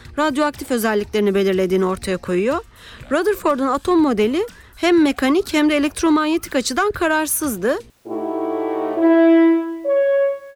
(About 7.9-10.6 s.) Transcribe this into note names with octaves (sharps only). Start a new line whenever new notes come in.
A2 A3 D#4 E4 F#4 G4
E4
C#5